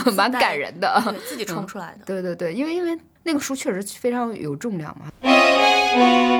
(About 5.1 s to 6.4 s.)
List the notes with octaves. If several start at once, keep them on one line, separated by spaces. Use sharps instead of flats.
C4 C#4 F4 D#5 E5 D#6
G#4 F#5 G#5
B3 F4 F#4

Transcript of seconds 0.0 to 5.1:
蛮感人的。对自己冲出来的。对对对，因为因为那个书确实非常有重量嘛。